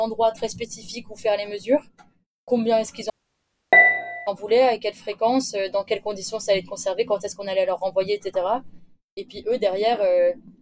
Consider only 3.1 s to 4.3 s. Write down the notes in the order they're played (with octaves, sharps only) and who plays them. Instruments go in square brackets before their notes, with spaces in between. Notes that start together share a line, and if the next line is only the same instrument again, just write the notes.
[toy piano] F5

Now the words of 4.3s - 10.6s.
en voulaient, à quelle fréquence, euh, dans quelles conditions ça allait être conservé, quand est-ce qu'on allait leur renvoyer, etc. Et puis eux, derrière, euh,